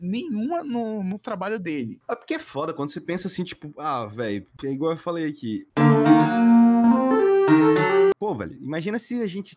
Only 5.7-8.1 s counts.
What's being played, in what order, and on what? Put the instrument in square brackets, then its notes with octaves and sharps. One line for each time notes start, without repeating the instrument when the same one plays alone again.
[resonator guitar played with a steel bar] D3 [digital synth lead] A#3
[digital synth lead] A3
[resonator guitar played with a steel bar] D#3 [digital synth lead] A#3
[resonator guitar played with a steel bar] F#3
[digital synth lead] A#3
C4
A4
G4
[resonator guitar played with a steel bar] D#3 [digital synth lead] A#4
[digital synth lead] A4
[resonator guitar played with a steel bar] F#3 [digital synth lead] A4
[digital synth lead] G4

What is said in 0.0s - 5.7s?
nenhuma no, no trabalho dele. É porque é foda quando você pensa assim, tipo, ah, velho, é igual eu falei aqui.